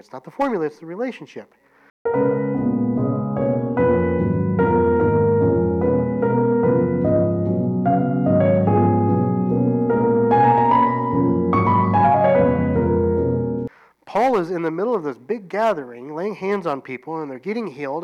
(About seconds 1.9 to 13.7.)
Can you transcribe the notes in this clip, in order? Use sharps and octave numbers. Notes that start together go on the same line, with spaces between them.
A#4
C#3 G#3 C#4 B4
A#2 G#3 B3
C#3 G#3 C#4
B2 A#3 C#4 C#5
F2 F3 A#3 C#4 B4
G#2 D#3 F#3
F2 F3 G#3 B3 A#4
G#2 D#3 A#3 A#4
F2 F3 G#3 C#4
B2 G#3 C#4 B4
B2 G#3 B3 A#4
F#2 C#3 F3 B3 B4
G#2 F3 G#3 C#4 D#5
B2 F#3 C#4
C#3 F#3 B3 F5
G#2 D#3 F#3 C#4 D#5
C#5
G#2 F3 B3 G#4
B2 F#3 C#4
B2 A#3 C#4
A#2 G#3 B3 A#4
B2 A#3 C#4 G#5
A#5
A#5
B2 A#3 C#4 B5
F#2 F3 A#3 C#4
G#2 F#3 A#3 C#4 C#6
B5
C#3 F#3 C#4 G#5
F5
D#5
C#5
F2 C#3 G#3 B3 B4
F2 F3 G#3 A#4
B2 G#3 C#4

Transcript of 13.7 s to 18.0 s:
Paul is in the middle of this big gathering, laying hands on people, and they're getting healed.